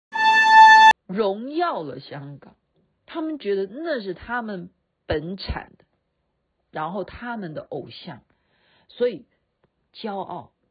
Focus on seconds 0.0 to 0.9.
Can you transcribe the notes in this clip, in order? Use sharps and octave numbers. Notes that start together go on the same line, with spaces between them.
A5